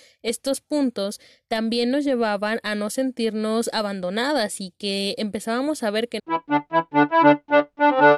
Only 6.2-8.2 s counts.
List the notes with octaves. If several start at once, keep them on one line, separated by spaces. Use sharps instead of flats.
E3 E4
D3 D4
E3 E4
D3 D4
E4
D3 D4
D3 D4
D4
C4
D3 D4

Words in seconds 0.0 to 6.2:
estos puntos también nos llevaban a no sentirnos abandonadas y que empezábamos a ver que